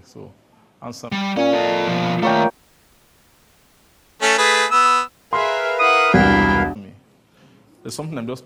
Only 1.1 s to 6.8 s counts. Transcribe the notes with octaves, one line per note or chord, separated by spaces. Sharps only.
G3
A#2 C#4
A4 D#5
B2 F3
D#3 A3 A#3 C#5 G5
A3 C#4 A4
A3 G#4 B4
B3 E6
G#4 A#4 B4 E5 F5 C6
E4 F#5 D#6
E1 C2 D4 E4 G5